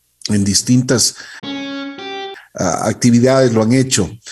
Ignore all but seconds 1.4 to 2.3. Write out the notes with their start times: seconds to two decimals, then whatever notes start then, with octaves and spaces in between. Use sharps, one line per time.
1.44 C#4
1.99 G4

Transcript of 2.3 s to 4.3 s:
uh, actividades lo han hecho.